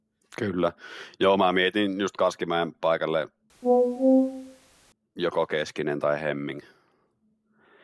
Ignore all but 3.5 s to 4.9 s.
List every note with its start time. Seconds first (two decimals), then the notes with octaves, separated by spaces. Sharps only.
3.64 B3
3.99 C4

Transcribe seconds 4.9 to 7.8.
joko Keskinen tai Hemming